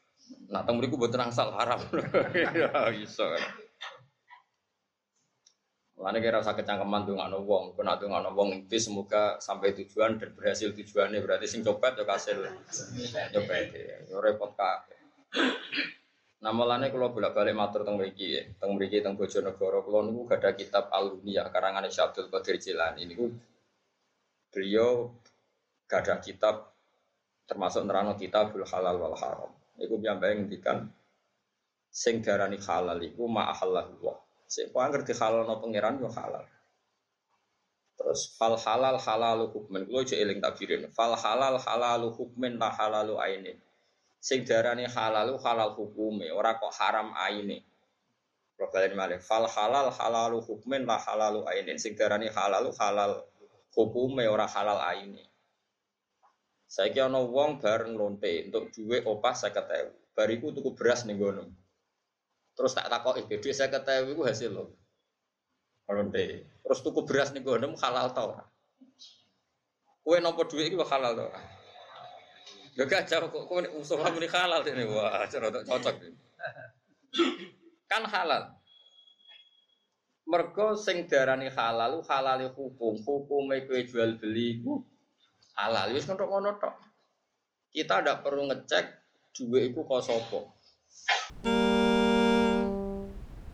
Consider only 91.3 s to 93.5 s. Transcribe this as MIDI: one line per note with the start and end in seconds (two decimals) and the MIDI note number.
91.46 93.15 55
91.46 92.75 58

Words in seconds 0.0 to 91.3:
Nak temu iku mboten angsal haram. Ya iso. Mulane kira usah kecangkeman nggak wong, kena nggak wong itu semoga sampai tujuan dan berhasil tujuannya berarti sing copet ya hasil copet ya, yo repot kak. Nah kalau bolak balik matur teng mriki ya, teng mriki teng Bojonegoro kula niku ada kitab Al-Unia karangan Syabdul Qadir Jilani niku beliau gak ada kitab termasuk nerano kitabul halal wal haram. Iku piyambake ngendikan sing darani halal iku ma ahallahu Siapa ngerti halal no pangeran yo halal. Terus fal halal halal hukmen. Gue aja eling tabirin. Fal halal halal hukmen la halal aini. Sing darani halal halal hukume. Ora kok haram aini. Kalau kalian malih. Fal halal halal hukmen la halal aini. Sing darani halal halal hukume ora halal aini. Saya kira no wong bareng lonte untuk duit opah saya ketahui. Bariku tuku beras nih gunung. Terus tak takok iki dhuwit 50.000 iku hasil lho. Ronde. Terus tuku beras nih gue halal tau Kue nopo duit iki halal tau Gak gajah kok kue usul kamu ini halal ini wah cara cocok kan halal. Mergo sing darani halal halal hukum hukum kue jual beli ku halal wis ngono tok. Kita tidak perlu ngecek duit itu kok sopo.